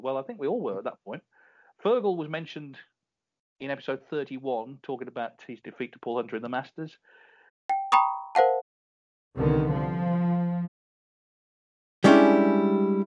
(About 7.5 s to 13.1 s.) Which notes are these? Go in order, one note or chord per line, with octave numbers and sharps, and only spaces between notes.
G5
G5 A#5 B5 C#6 D#6
A#4 C5 F5 F#5 A5
C2 D3 D#3 B3
F3
G3 G#3 C#4 D4 E4 G4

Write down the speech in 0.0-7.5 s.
Well, I think we all were at that point. Fergal was mentioned in episode 31, talking about his defeat to Paul Hunter in the Masters,